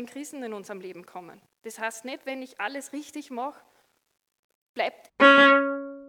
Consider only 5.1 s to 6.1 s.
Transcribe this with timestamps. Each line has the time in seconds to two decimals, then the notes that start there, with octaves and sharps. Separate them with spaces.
5.21 C#4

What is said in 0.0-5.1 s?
Krisen in unserem Leben kommen. Das heißt nicht, wenn ich alles richtig mache, bleibt